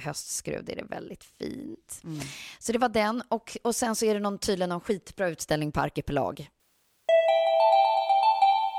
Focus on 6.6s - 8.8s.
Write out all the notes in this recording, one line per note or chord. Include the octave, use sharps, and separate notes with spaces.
E5
G5
G5
A5
G5
A5
G5
G5
A5
G5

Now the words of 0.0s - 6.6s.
höstskruv är det väldigt fint. Så det var den. Och, och sen så är det någon, tydligen någon skitbra utställning på Arkipelag.